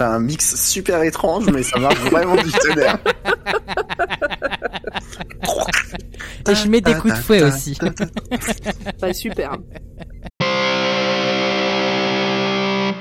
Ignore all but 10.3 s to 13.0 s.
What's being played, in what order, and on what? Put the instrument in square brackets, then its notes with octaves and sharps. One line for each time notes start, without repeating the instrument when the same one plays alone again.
[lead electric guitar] G3 C5